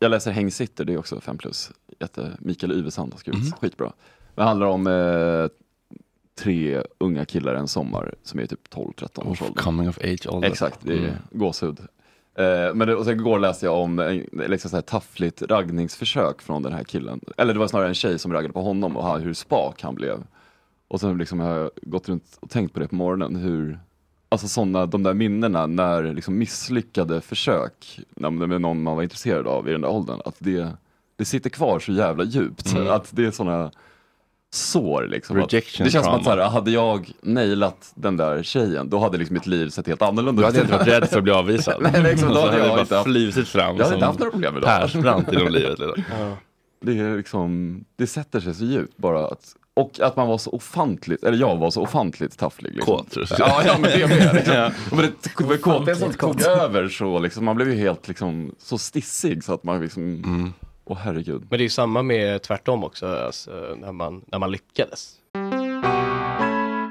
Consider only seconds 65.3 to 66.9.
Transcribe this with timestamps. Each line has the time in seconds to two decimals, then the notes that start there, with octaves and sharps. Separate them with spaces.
65.35 G3
65.52 C4
65.82 C2 B2 G4 F#5 C#6 D#7
66.39 A3 C#4 B5 G#6 E7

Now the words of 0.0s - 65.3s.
Jag läser Häng sitter, det är också 5 plus. Jätte, Mikael Yvesand har skrivit, Mhm. skitbra. Det handlar om eh, tre unga killar en sommar som är typ 12-13 års ålder. Coming of age ålder. Exakt, det är Mm. gåshud. Eh, men det, och sen igår läste jag om eh, liksom så här taffligt raggningsförsök från den här killen. Eller det var snarare en tjej som raggade på honom och hur spak han blev. Och sen liksom har jag gått runt och tänkt på det på morgonen. Hur, alltså sådana, de där minnena när liksom misslyckade försök när, med någon man var intresserad av i den där åldern. Att det, det sitter kvar så jävla djupt. Mm. Att det är sådana sår liksom. Att, Rejection det känns som att så trauma. här, hade jag nailat den där tjejen, då hade liksom mitt liv sett helt annorlunda Du hade inte varit rädd för att bli avvisad. Nej, exakt, då hade jag bara inte haft, flutit fram jag hade som inte haft några problem med det. Persbrandt genom livet. Liksom. Det är liksom, det sätter sig så djupt bara att och att man var så ofantligt, eller jag var så ofantligt tafflig. Liksom. Kåt. Ja, ja, men det med. Liksom. Ja. Men det, det var kåt, som tog över så liksom, man blev ju helt liksom så stissig så att man liksom, Mm. åh herregud. Men det är ju samma med tvärtom också, alltså, när, man, när man lyckades.